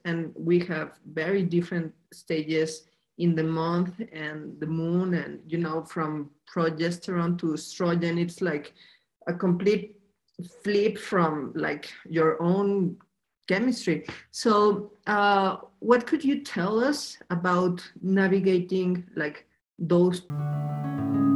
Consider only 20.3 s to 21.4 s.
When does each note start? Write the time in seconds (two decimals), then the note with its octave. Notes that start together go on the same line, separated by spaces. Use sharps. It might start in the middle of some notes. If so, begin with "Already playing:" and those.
Already playing: D3
20.38 F#4
20.53 A3
20.69 A3
20.84 C#4
20.98 A2
21.14 G#3